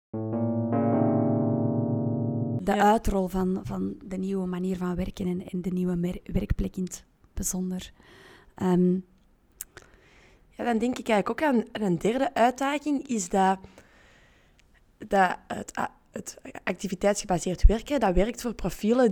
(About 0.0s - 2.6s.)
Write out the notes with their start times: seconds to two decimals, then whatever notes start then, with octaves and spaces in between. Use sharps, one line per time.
0.14 A2
0.32 A#2
0.72 A#2 C#3
0.92 C3 D#3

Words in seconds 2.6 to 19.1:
de Ja. uitrol van, van de nieuwe manier van werken en, en de nieuwe werkplek in het bijzonder. Ehm, Ja, dan denk ik eigenlijk ook aan aan een derde uitdaging, is dat, dat het, het activiteitsgebaseerd werken, dat werkt voor profielen